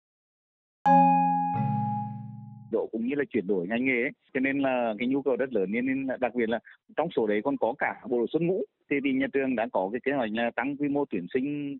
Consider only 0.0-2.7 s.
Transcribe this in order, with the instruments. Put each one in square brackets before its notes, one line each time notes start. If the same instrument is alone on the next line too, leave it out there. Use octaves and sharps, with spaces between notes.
[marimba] F3 C4 C#5 [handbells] G#5
[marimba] A#2 C#3 G#3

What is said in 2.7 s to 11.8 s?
độ cũng như là chuyển đổi ngành nghề. Cho nên là cái nhu cầu rất lớn nên là đặc biệt là trong số đấy còn có cả bộ đội xuất ngũ. Thì, thì nhà trường đã có cái kế hoạch là tăng quy mô tuyển sinh